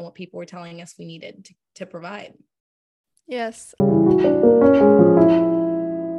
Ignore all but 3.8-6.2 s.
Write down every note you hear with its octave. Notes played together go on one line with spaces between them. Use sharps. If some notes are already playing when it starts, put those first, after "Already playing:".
Already playing: C#3 G3
E3
F#4
D4
A#3
C#4
G#3
F3
E4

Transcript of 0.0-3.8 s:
what people were telling us we needed to, to provide Yes.